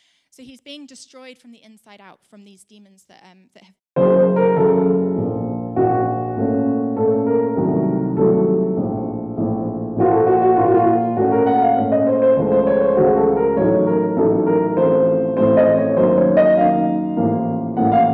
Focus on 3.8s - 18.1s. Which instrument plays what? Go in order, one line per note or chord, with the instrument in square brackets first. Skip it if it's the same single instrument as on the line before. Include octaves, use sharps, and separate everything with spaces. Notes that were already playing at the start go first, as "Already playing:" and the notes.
[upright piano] F#1 F#2 C#3 C5
C5
A#4
F#1 F#2 C#3 A4
A#1 A#2 F3
A#1 A#2 F3 F#4
A#2 A3 C#4
A#2 A3 C#4 A4
A#4
C2 C3 D#3 F#3 A3
C2 C3 D#3 F#3 A3 A4
A#1 A2 F3
A#1 A2 F3
A#2 F3 A#3 F4 F#4
A4
F#4
F#4
A#2 F3 A#3 F4
F#4
F4
A#2 A3 C#4 F#4
A#4
F#5
F5
A#2 A3 C#4
D#5
C5
C5
C#2 C#3 F3 A3 C5
C5
C#5
C5
C#2 C#3 F3 A3 F#4
A4
A#4
A1 A2 F#3 A3 D#4 C#5
A#4
A1 A2 F#3 A3 D#4 A4
A#4
A1 A2 F3 A3 C4 C5
A1 A2 F3 A3 C4 C5
D#5
C#5
F#2 D#3 A#3 D#4 C5
C#5
D#5
F#2 D#3 A#3 D#4 F5
A1 A2 F3 A#3
A1 A2 F3 A#3 F#5
F5